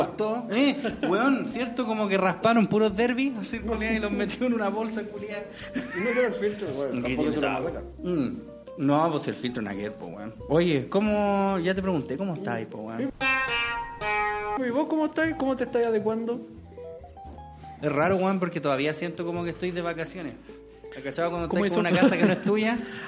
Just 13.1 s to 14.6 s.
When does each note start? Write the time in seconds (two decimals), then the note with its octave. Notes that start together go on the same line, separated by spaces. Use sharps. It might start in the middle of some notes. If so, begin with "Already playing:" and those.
13.21 C4
13.48 A#3
14.01 G#3